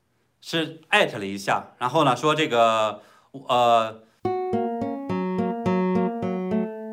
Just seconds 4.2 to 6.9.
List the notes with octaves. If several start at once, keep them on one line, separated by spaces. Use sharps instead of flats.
F#4
A#3
C#4
F#3
A#3
F#3
A#3
F#3
A3